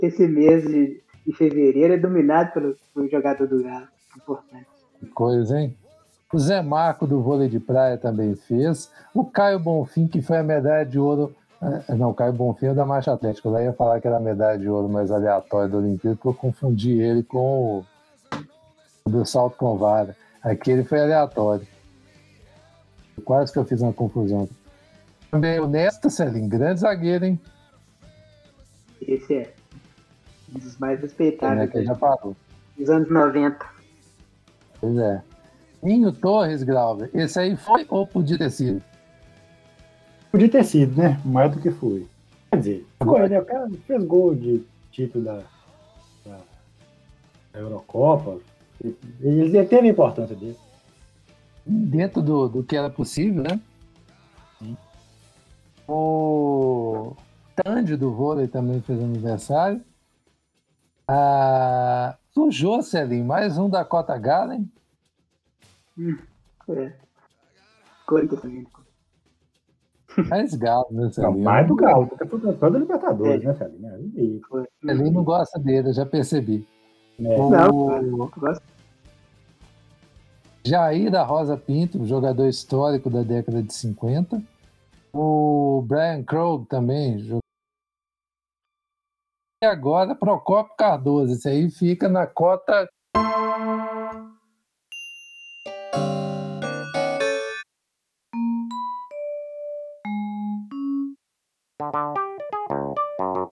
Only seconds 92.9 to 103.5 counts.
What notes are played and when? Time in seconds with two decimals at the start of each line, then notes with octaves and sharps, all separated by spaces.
93.15 A3 C6
94.92 F7
95.66 G4 D5
95.93 G2 D3 C4 C#5 F5
96.62 A#3 C4 D4 D6 F#6
96.94 D#3 B3 C#4 C#7
97.20 A4 C#5 G6 A6 D#7
98.33 A#3
98.71 B5
99.11 D5
100.05 G#3
100.71 C#4
101.80 D3
101.94 D3
102.16 G4
102.40 D5
102.53 G#4
102.70 C#2
102.97 D5
103.19 F#2
103.35 F#2